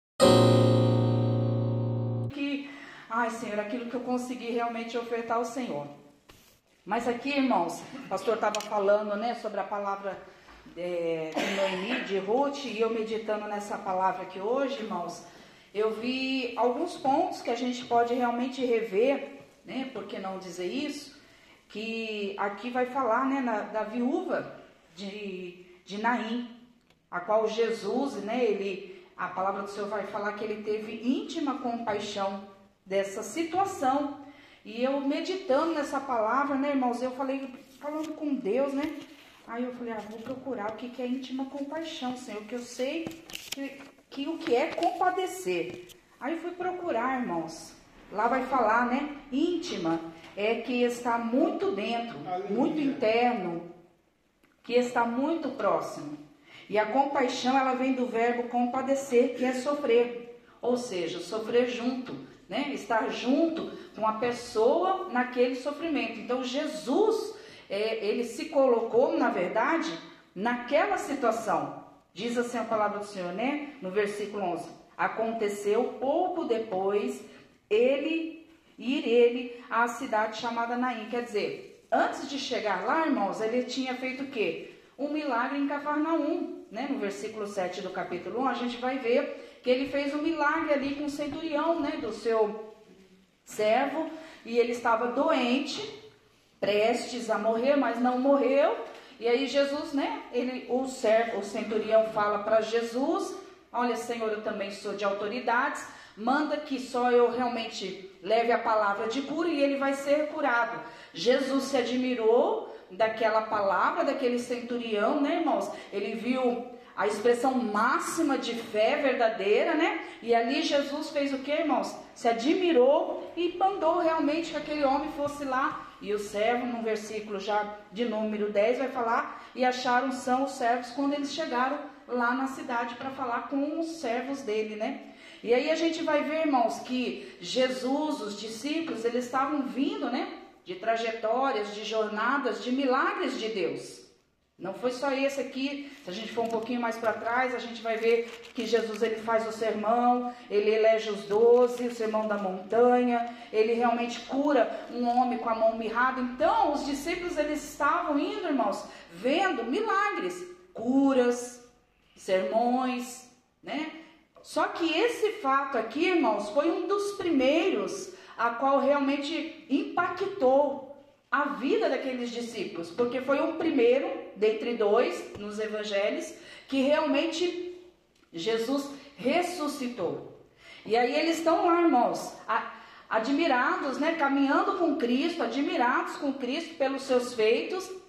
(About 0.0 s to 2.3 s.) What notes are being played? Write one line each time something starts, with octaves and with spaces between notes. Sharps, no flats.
A#1 F#3 C4 D#5